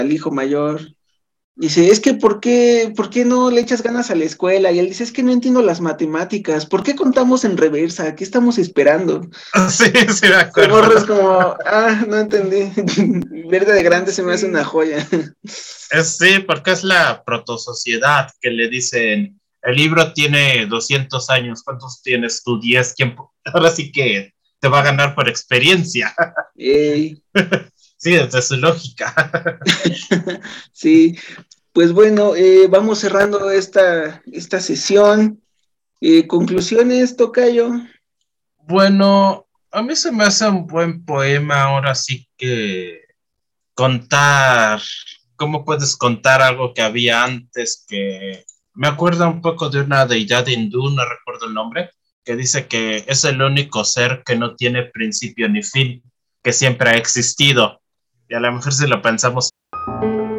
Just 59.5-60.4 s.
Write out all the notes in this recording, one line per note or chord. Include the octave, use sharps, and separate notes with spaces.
D#6
A#1
A3
A4